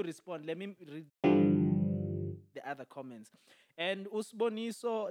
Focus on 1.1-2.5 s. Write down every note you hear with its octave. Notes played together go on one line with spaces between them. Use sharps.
G2 D3 E3 F3 G3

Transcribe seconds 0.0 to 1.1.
respond, let me read